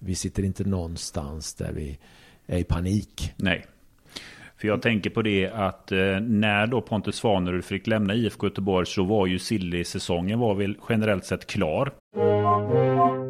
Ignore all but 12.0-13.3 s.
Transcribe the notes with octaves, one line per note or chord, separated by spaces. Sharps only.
G#2 G#3 A#4
F5 C6
C3 C4 A#4
F5 C6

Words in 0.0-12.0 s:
Vi sitter inte någonstans där vi är i panik. Nej. För jag tänker på det att eh, när då Pontus Svanerud fick lämna IFK Göteborg så var ju Silly-säsongen var väl generellt sett klar.